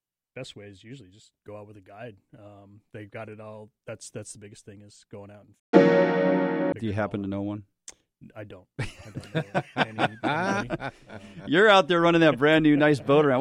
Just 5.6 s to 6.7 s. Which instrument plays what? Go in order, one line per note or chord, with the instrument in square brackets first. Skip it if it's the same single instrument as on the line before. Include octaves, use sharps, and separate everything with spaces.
[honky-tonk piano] D#3 F3 F#3 A#3 C#4